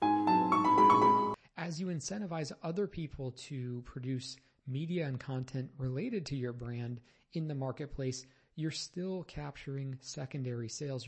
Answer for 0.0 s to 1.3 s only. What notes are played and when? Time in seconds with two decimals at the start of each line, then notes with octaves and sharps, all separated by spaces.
0.02 G#2 G#5
0.27 F#3 A5
0.52 G#2 C#6
0.64 B5
0.78 G#3 B5
0.90 C#6
1.02 G#3 B5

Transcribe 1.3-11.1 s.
As you incentivize other people to produce media and content related to your brand in the marketplace, you're still capturing secondary sales.